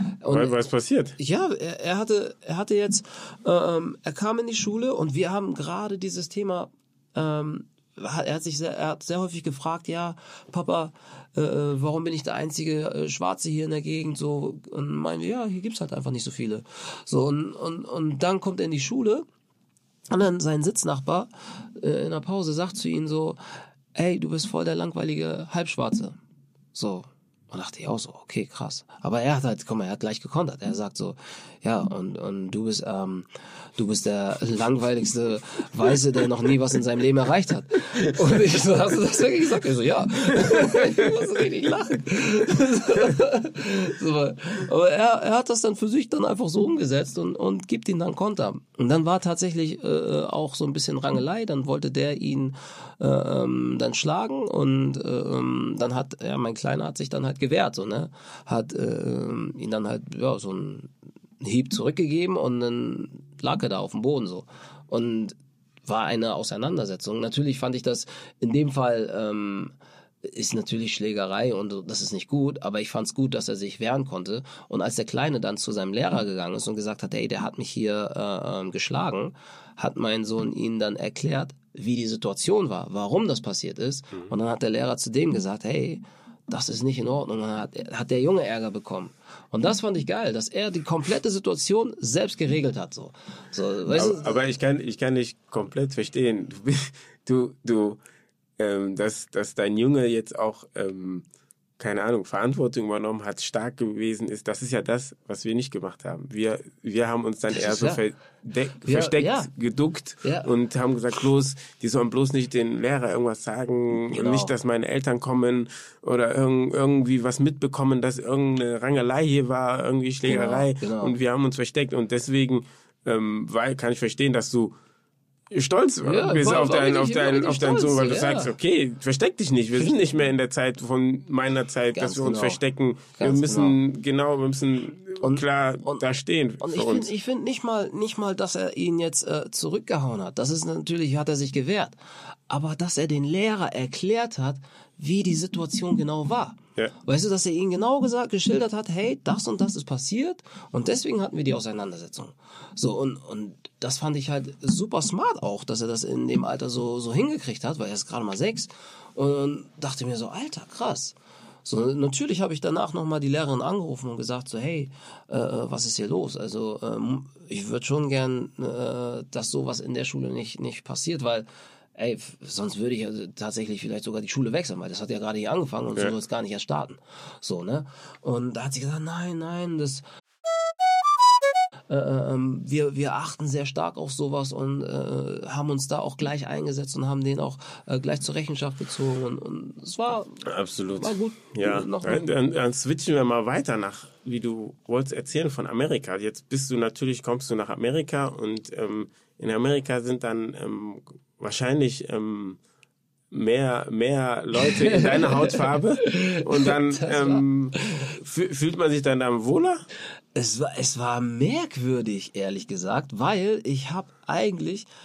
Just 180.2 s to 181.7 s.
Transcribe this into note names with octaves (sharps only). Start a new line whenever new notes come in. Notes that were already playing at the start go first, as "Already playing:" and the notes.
E5
F#5
D6
B5
C#5
F#5